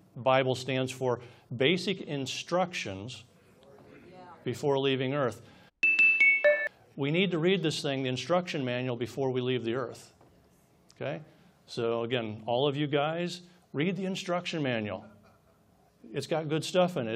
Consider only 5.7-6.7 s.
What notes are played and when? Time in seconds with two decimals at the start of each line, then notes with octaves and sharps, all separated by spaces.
5.83 E7
5.99 E7
6.20 C#7
6.44 D5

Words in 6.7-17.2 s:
We need to read this thing, the instruction manual, before we leave the earth. Okay? So, again, all of you guys, read the instruction manual. It's got good stuff in it.